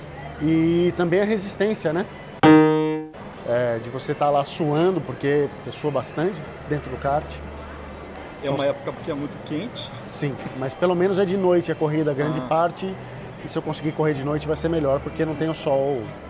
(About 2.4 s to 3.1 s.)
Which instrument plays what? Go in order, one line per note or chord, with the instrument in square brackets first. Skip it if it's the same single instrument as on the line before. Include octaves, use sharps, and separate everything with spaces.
[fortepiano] D#3